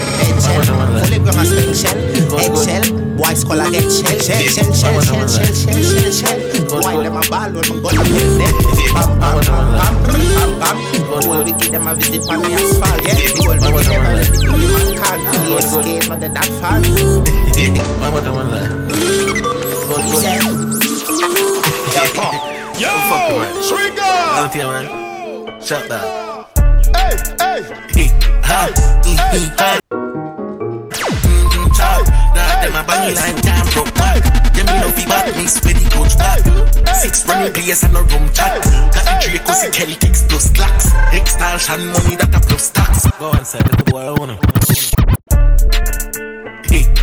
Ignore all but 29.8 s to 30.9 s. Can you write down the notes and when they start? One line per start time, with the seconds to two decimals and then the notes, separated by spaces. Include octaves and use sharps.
29.91 B3 D#4 F#4 B4
30.15 D#3
30.38 G#3 C#4 F#4
30.60 A#2 G#4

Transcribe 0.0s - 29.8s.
Eggshell, only grandma spend shell Eggshell, boys call a get shell Shell, shell, shell, shell, shell, shell, shell, shell Boy, them a ball when I'm gonna hit them Bam, bam, bam, bam, bam Whole we give them a visit on me asphalt Yeah, the whole we give them a visit on me asphalt The escape of the that fall Eggshell fuck with it. Trigger! Don't tell me. Shut down. Hey, hey. Hey, ha. Hey, hey.